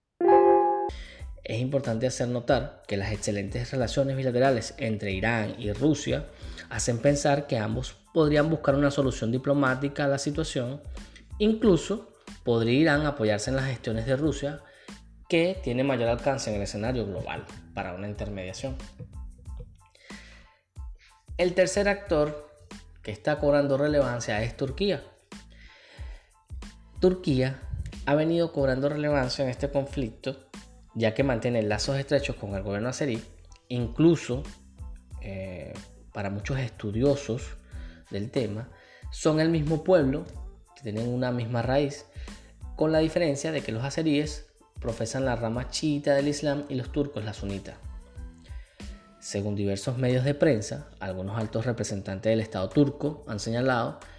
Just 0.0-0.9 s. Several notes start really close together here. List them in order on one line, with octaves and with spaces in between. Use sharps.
F4 G4 G#5 C5